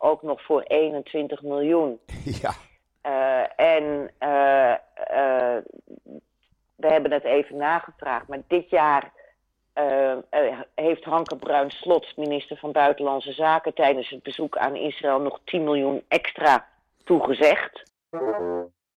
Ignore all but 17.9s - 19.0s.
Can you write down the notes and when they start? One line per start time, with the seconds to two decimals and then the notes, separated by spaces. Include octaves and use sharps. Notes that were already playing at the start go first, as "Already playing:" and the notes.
18.14 E3
18.20 C3
18.26 A2
18.32 G#3
18.38 F2